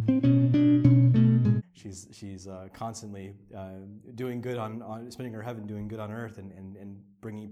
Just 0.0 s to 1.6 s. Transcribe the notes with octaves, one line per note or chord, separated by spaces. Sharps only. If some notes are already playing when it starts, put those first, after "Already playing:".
Already playing: A2
C4
B2 C#4
B2 D4
B2 C#4
B2 A3
A2 G#3